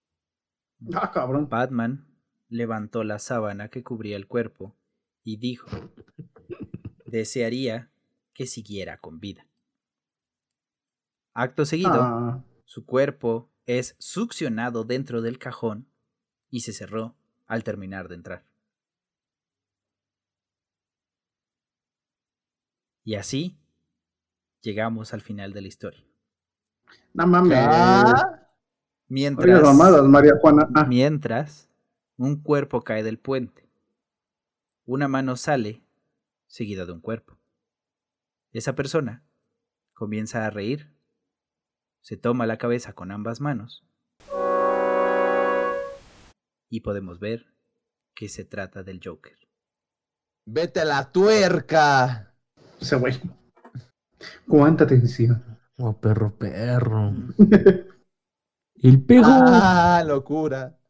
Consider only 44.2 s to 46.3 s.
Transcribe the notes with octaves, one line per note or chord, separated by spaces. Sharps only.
G3 C4 D#4 F#4 B4 C#5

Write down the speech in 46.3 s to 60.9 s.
y podemos ver que se trata del Joker. Vete a la tuerca. ese güey. Cuánta tensión. Oh, perro, perro. El pego. Ah, locura.